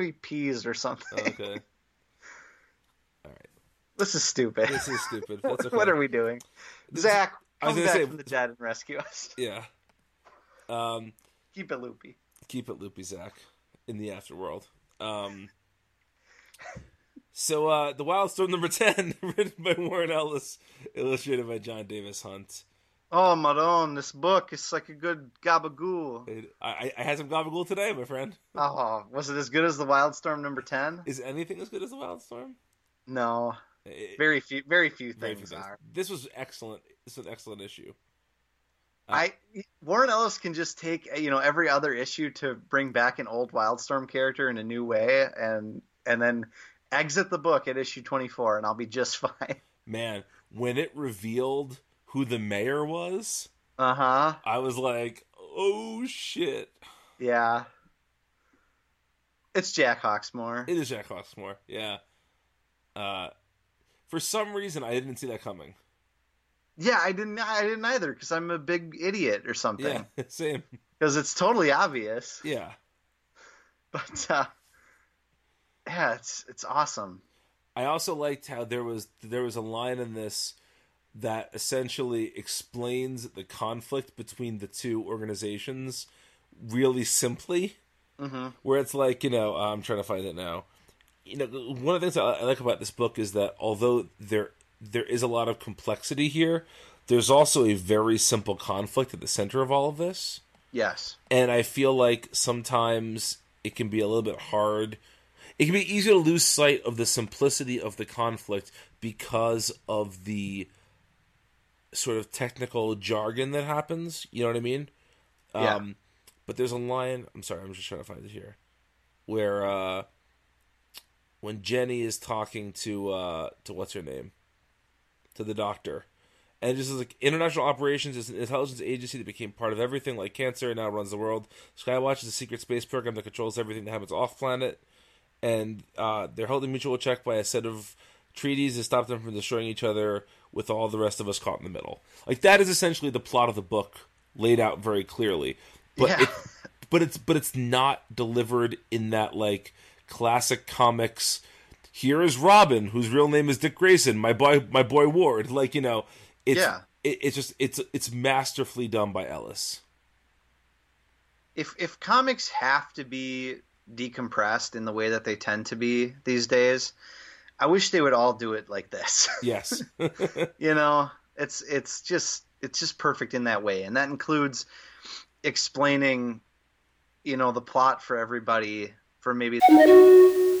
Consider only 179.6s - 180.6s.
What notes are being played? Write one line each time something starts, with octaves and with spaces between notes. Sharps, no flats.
F#5
D#4
D#5
F#4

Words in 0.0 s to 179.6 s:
be peas or something. Okay. All right. this is stupid. This is stupid. Okay. what are we doing? Zach, I was come back say- from the dead and rescue us. Yeah. Um, Keep it loopy. keep it loopy, Zach, in the afterworld. Um, so, uh, The Wild Storm number 10, written by Warren Ellis, illustrated by Jon Davis Hunt. Oh, Maron, this book is like a good gabagool. It, I, I had some gabagool today, my friend. Oh, was it as good as the Wildstorm number ten? Is anything as good as The Wildstorm? No, It- very few. Very few very things few are. This was excellent. This is an excellent issue. I Warren Ellis can just take you know every other issue to bring back an old Wildstorm character in a new way, and and then exit the book at issue twenty four, and I'll be just fine. Man, when it revealed who the mayor was, Uh huh. I was like, oh shit. Yeah. It's Jack Hawksmoor. It is Jack Hawksmoor, yeah. Uh, for some reason, I didn't see that coming. Yeah, I didn't. I didn't either because I'm a big idiot or something. Yeah, same. Because it's totally obvious. Yeah. But uh, yeah, it's it's awesome. I also liked how there was there was a line in this that essentially explains the conflict between the two organizations really simply. Mm-hmm. Where it's like, you know, I'm trying to find it now. You know, one of the things I I like about this book is that although there there is a lot of complexity here, there's also a very simple conflict at the center of all of this. Yes. and I feel like sometimes it can be a little bit hard. It can be easy to lose sight of the simplicity of the conflict because of the sort of technical jargon that happens. You know what I mean? Yeah. Um, but there's a line. I'm sorry. I'm just trying to find it here, where uh, when Jenny is talking to uh, to what's her name, to the doctor, and just is like international operations is an intelligence agency that became part of everything, like cancer, and now runs the world. Skywatch is a secret space program that controls everything that happens off planet, and uh, they're held in mutual check by a set of treaties that stop them from destroying each other, with all the rest of us caught in the middle. Like that is essentially the plot of the book laid out very clearly. But Yeah. it, but it's but it's not delivered in that like classic comics. Here is Robin, whose real name is Dick Grayson, my boy, my boy Ward. Like you know, it's Yeah. it, it's just it's it's masterfully done by Ellis. if if comics have to be decompressed in the way that they tend to be these days, I wish they would all do it like this. Yes, you know, it's it's just it's just perfect in that way, and that includes explaining, you know, the plot for everybody for maybe